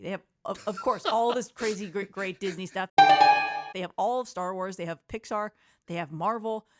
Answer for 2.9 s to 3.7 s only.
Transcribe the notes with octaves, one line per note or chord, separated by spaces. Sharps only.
G5
D5
G#5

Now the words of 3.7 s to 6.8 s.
They have all of Star Wars. They have Pixar. They have Marvel.